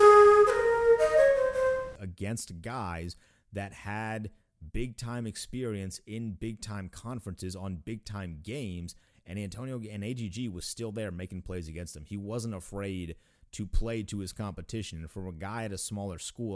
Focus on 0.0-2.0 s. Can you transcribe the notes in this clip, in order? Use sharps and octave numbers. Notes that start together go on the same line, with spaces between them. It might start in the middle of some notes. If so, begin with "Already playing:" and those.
Already playing: G#4
C5
A#4
D#5
C#5
C5
C5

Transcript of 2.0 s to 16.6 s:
against guys that had big time experience in big time conferences on big time games. And Antonio and AGG was still there making plays against him. He wasn't afraid to play to his competition. And for a guy at a smaller school,